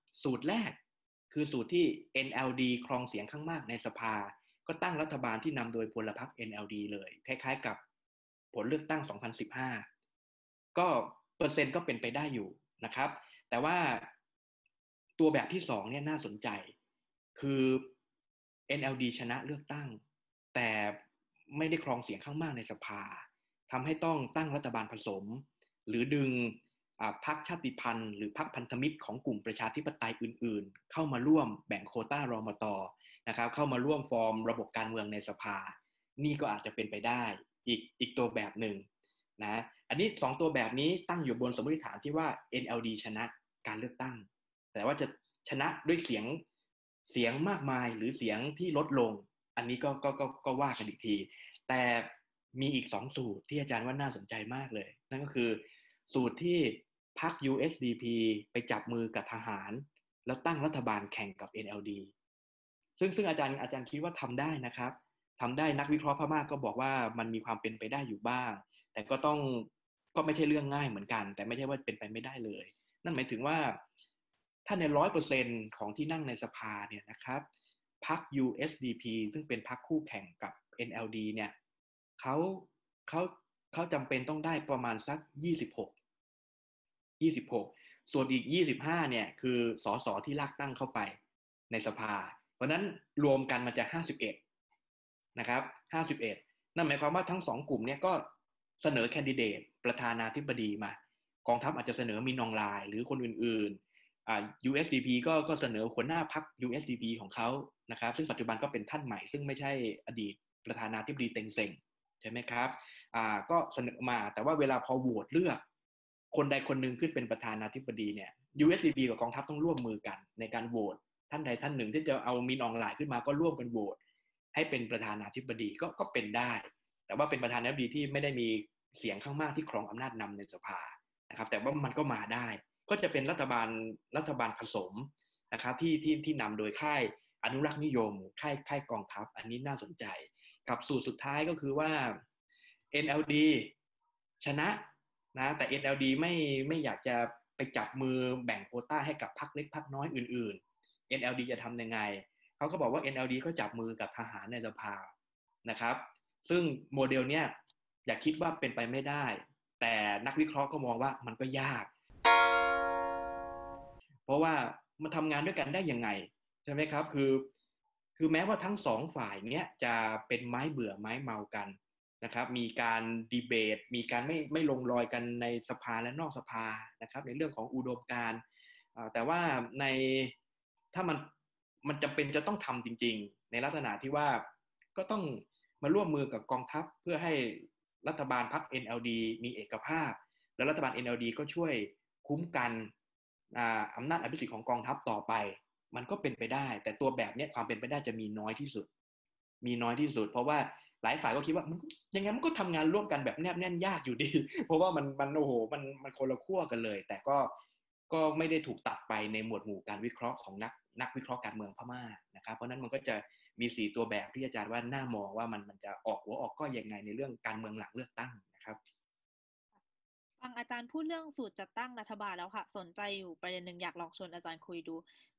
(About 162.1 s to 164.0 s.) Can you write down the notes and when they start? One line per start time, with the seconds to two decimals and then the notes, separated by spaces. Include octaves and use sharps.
162.25 C#4 F4 A#4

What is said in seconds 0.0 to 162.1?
สูตรแรกคือสูตรที่ NLD ครองเสียงข้างมากในสภา ก็ตั้งรัฐบาลที่นำโดยพลพรรค NLD เลย คล้าย ๆ กับ ผลเลือกตั้ง 2015 ก็ เปอร์เซ็นต์ก็เป็นไปได้อยู่นะครับแต่ว่าตัวแบบที่สองเนี่ยน่าสนใจคือ NLD ชนะเลือกตั้ง แต่ไม่ได้ครองเสียงข้างมากในสภาทำให้ต้องตั้งรัฐบาลผสมหรือดึงพรรคชาติพันธุ์หรือพรรคพันธมิตรของกลุ่มประชาธิปไตยอื่น ๆ เข้ามาร่วมแบ่งโคต้ารอมตอนะครับเข้ามาร่วมฟอร์มระบบการเมืองในสภานี่ก็อาจจะเป็นไปได้อีกอีกตัวแบบหนึ่งนะอันนี้สองตัวแบบนี้ตั้งอยู่บนสมมติฐานที่ว่า NLD ชนะ การเลือกตั้งแต่ว่าจะชนะด้วยเสียงเสียงมากมายหรือเสียงที่ลดลงอันนี้ก็ก็ก็ก็ว่ากันอีกทีแต่มีอีกสองสูตรที่อาจารย์ว่าน่าสนใจมากเลย นั่นก็คือสูตรที่ พรรค USDP ไปจับมือกับทหาร แล้วตั้งรัฐบาลแข่งกับ NLD ซึ่งซึ่งอาจารย์อาจารย์คิดว่าทำได้นะครับทำได้นักวิเคราะห์พม่าก็บอกว่ามันมีความเป็นไปได้อยู่บ้างแต่ก็ต้องก็ไม่ใช่เรื่องง่ายเหมือนกัน แต่ไม่ใช่ว่าเป็นไปไม่ได้เลยนั่นหมายถึงว่าถ้าในร้อยเปอร์เซ็นของที่นั่งในสภาเนี่ยนะครับ พรรค USDP ซึ่งเป็นพรรคคู่แข่งกับ NLD เนี่ย เขาเขาเขาจำเป็นต้องได้ประมาณสักยี่สิบหกยี่สิบหกส่วนอีกยี่สิบห้าเนี่ย คือสสที่ลากตั้งเข้าไปในสภาเพราะนั้นรวมกันมันจะห้าสิบเอ็ดนะครับห้าสิบเอ็ดนั่นหมายความว่าทั้งสองกลุ่มเนี่ยก็เสนอแคนดิเดตประธานาธิบดีมากองทัพอาจจะเสนอมีนองลายหรือคนอื่นๆ USDP ก็ก็เสนอหัวหน้าพัก USDP ของเขา นะครับ ซึ่งปัจจุบันก็เป็นท่านใหม่ ซึ่งไม่ใช่อดีตประธานาธิบดีเต็งเซ็งใช่ไหมครับอ่าก็เสนอมา แต่ว่าเวลาพอโหวตเลือกคนใดคนหนึ่งขึ้นเป็นประธานาธิบดีเนี่ย USDP กับกองทัพต้องร่วมมือกัน ในการโหวต ท่านใดท่านหนึ่งที่จะเอามินออนไลน์ขึ้นมาก็ร่วมกันโหวตให้เป็นประธานาธิบดีก็ก็เป็นได้แต่ว่าเป็นประธานาธิบดีที่ไม่ได้มีเสียงข้างมากที่ครองอำนาจนำในสภานะครับ แต่ว่ามันก็มาได้ก็จะเป็นรัฐบาลรัฐบาลผสมนะครับที่ที่ที่นำโดยค่ายอนุรักษ์นิยม ค่ายค่ายกองทัพ อันนี้น่าสนใจกับสูตรสุดท้ายก็คือว่า NLD ชนะ นะแต่ NLD ไม่ ไม่อยากจะ ไปจับมือแบ่งโคต้าให้กับพรรคเล็กพรรคน้อยอื่น ๆ NLD จะทำยังไง เขาก็บอกว่า NLD ก็จับมือกับทหารในสภา นะครับซึ่งโมเดลเนี้ยอย่าคิดว่าเป็นไปไม่ได้แต่นักวิเคราะห์ก็มองว่ามันก็ยาก